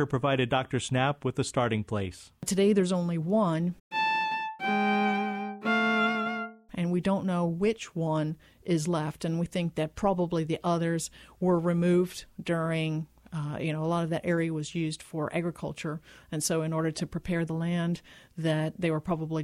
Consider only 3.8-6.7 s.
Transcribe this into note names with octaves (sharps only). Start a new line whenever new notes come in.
A5
G#3 G5
A3 F5